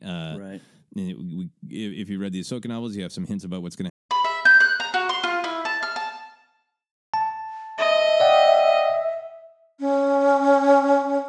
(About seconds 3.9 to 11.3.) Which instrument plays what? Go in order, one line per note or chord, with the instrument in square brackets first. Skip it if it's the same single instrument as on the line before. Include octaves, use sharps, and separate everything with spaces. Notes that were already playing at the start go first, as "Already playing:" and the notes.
[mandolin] B5
E5
G6
F#6
A#5
F#4
C6
F4
E4
A5
F6
A5
[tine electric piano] A5
[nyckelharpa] D#5 [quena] E5
[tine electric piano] D5 F#5 G5
[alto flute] C#4